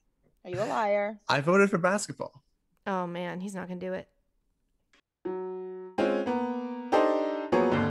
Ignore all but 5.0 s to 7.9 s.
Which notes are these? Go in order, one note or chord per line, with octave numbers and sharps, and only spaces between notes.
F#3
G#3 C4 C#4 F4
A#3 B3
D4 D#4 G4 A4 C5 D#5
F3 F#3 A#3 B3 G#4 C#5
G#1 D#2 D3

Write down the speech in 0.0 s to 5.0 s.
Are you a liar? I voted for basketball. Oh man, he's not gonna do it.